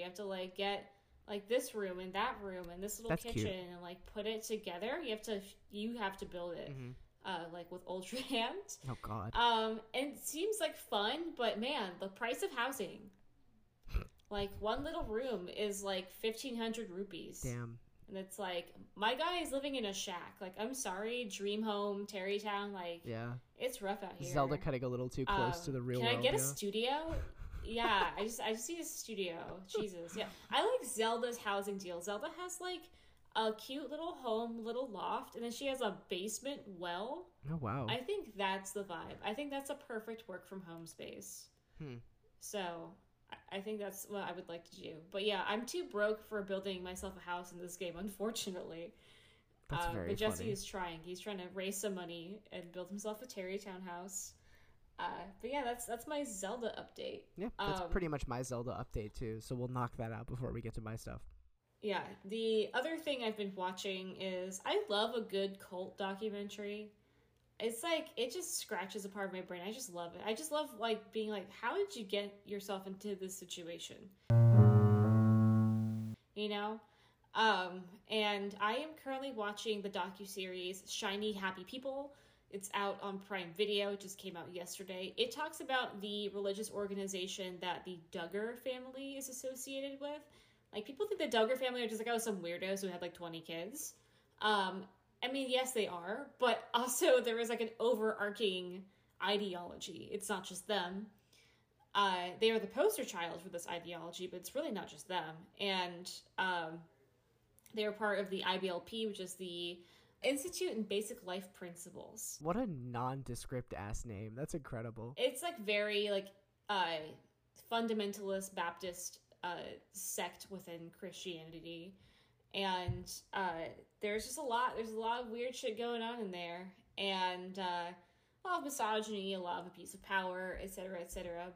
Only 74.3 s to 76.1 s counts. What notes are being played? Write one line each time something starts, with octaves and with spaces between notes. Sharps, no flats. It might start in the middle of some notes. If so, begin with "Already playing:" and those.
Already playing: A#2
G#2
A2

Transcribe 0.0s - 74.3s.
You have to like get like this room and that room and this little That's cute. kitchen and like put it together. You have to you have to build it. Mm-hmm. Uh, like with ultra hand. Oh God. Um, and it seems like fun, but man, the price of housing. Like one little room is like fifteen hundred rupees. Damn. And it's like my guy is living in a shack. Like I'm sorry, dream home, Tarrey Town. Like Yeah. it's rough out here. Zelda cutting a little too close to Um, the real Can world. I get a studio? Yeah, I just I just need a studio. Jesus, yeah. I like Zelda's housing deal. Zelda has like a cute little home, little loft, and then she has a basement well. oh wow. I think that's the vibe. I think that's a perfect work from home space. Hmm. So I- think that's what I would like to do. But yeah, I'm too broke for building myself a house in this game, unfortunately. That's Uh, very but Jesse funny. is trying. He's trying to raise some money and build himself a Tarrey Town house. Uh, but yeah, that's that's my Zelda update. Yeah, that's um, pretty much my Zelda update too. So we'll knock that out before we get to my stuff. Yeah, the other thing I've been watching is I love a good cult documentary. It's like it just scratches a part of my brain. I just love it. I just love like being like, how did you get yourself into this situation?